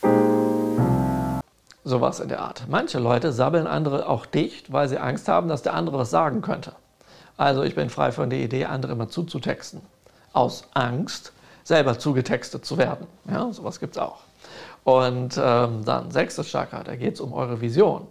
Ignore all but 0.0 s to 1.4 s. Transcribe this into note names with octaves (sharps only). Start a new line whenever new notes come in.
A#2 G#3 D#4 G4 C5
C2 C3 F3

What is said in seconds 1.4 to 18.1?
sowas in der Art. Manche Leute sabbeln andere auch dicht, weil sie Angst haben, dass der andere was sagen könnte. Also ich bin frei von der Idee, andere immer zuzutexten. Aus Angst, selber zugetextet zu werden. Ja, sowas gibt es auch. Und ähm, dann sechstes Chakra, da geht es um eure Vision.